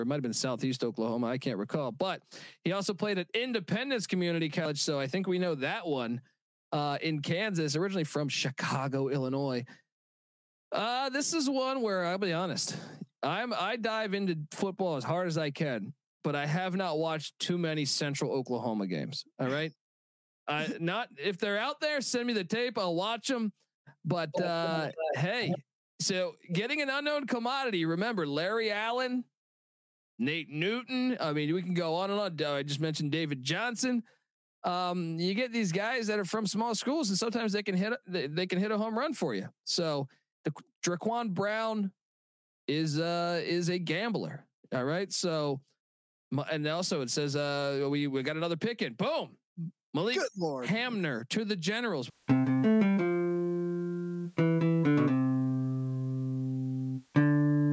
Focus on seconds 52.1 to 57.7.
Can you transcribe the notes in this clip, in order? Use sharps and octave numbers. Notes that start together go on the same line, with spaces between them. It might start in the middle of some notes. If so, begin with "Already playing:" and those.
C3
C3
A3
G3
F3
E3
E3
D3
B2
C3
D3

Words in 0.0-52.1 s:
It might have been Southeast Oklahoma. I can't recall. But he also played at Independence Community College, so I think we know that one. Uh, in Kansas, originally from Chicago, Illinois. Uh, this is one where I'll be honest. I'm I dive into football as hard as I can, but I have not watched too many Central Oklahoma games. All right. Uh, not if they're out there, send me the tape. I'll watch them. But uh, hey, so getting an unknown commodity. Remember Larry Allen, Nate Newton. I mean, we can go on and on. I just mentioned David Johnson. Um, you get these guys that are from small schools, and sometimes they can hit they, they can hit a home run for you. So the Draquan Brown is uh is a gambler. All right, so and also it says uh we we got another pick in. Boom, Malik. Hamner to the Generals.